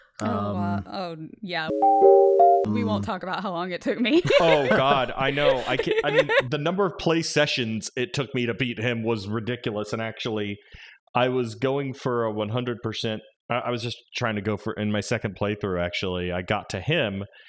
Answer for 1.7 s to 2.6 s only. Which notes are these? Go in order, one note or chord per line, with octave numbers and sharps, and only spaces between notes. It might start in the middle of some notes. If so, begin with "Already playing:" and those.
Already playing: D#4 G#4 C#5
G5
G4 A#4 C#5
F5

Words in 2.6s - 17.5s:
We won't talk about how long it took me. oh God, I know. I can, I mean, the number of play sessions it took me to beat him was ridiculous. And actually, I was going for a 100. percent I I was just trying to go for in my second playthrough. Actually, I got to him,